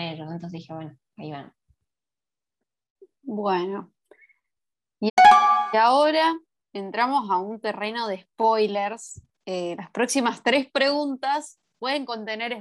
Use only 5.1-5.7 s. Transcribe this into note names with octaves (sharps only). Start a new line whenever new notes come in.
F#5
G#5
D6